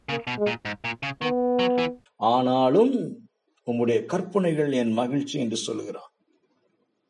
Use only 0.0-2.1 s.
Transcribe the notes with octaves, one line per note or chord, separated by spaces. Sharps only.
C#3 A#3
B2
G#3
A#2
G#2
A#2
C#3
D#3 B3
F#3
E3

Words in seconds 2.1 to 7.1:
ஆனாலும் உம்முடைய கற்பனைகள் என் மகிழ்ச்சி என்று சொல்லுகிறான்.